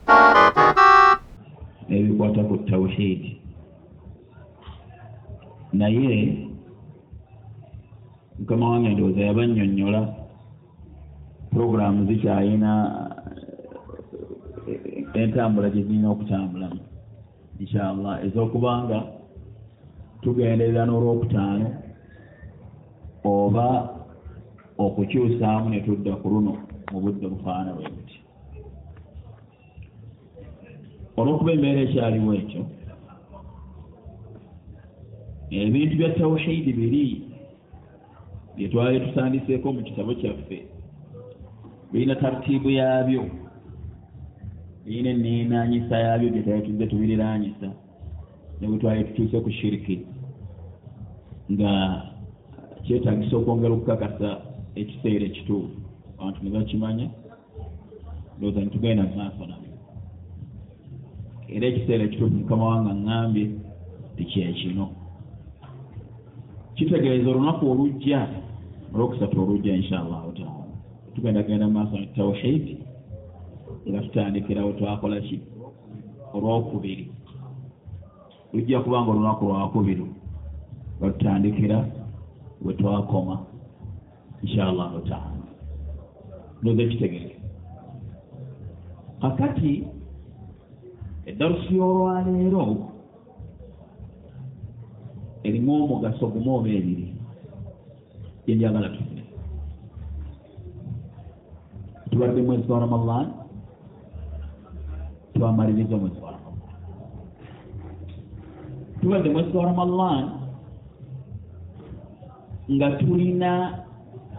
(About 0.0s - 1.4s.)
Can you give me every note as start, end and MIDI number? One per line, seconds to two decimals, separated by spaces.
0.08 0.32 57
0.08 0.32 58
0.08 0.32 61
0.08 0.32 62
0.08 0.32 66
0.08 0.32 70
0.34 0.48 42
0.34 0.48 45
0.34 0.48 68
0.34 0.48 71
0.34 0.48 74
0.34 0.48 84
0.56 0.71 47
0.56 0.71 50
0.56 0.71 51
0.56 0.71 59
0.56 0.71 66
0.56 0.71 68
0.77 1.13 66
0.77 1.13 67
0.77 1.13 88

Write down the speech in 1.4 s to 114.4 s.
n'ebikwata ku tawhidi naye mukama wange ndowooza yabannyonnyola puroguramu zikyalina entambula gye zirina okutambulamu inshallah ez'okubanga tugenderera n'olwokutaano oba okukyusaamu ne tudda ku luno mu budde bufaana bwe buti. Olw'okuba embeera ekyaliwo ekyo ebintu bya tawhidi biri bye twali tusandiseeko mu kitabo kyaffe birina tartiibu yaabyo birina eneenanyisa yaabyo bye twali tuzze tubiriranyisa ne bwe twali tutuuse ku shiriki nga kyetagisa okwongera okukakasa ekiseera ekituufu. Abantu ne bakimanya ndowooza nitugenda mu maaso nabyo era ekiseera ekituufu mukama wange aŋŋambye tikyekino kitegeeza olunaku olujja olwokusatu olujja inshaallahu taala. Tugenda genda mu maaso tawhidi era tutandikirawo twakola ki? Olwokubiri. Lujja kubanga olunaku lwakubiri. Lwatutandikira bwe twakoma inshaallahu taala ndoza ekitegeke kakati eddarusi y'olwaleero erimu omugaso gumu oba ebiri gyenjagala tufune. Tubadde mwezi wa ramadan twamaliriza omwezi wa ramadan. Tubadde mwezi wa ramadan nga tulina